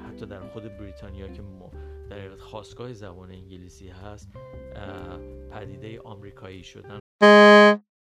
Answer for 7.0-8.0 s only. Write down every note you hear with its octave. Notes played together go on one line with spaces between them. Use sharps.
G#3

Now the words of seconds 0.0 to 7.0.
حتی در خود بریتانیا که در خواستگاه زبان انگلیسی هست پدیده آمریکایی شدن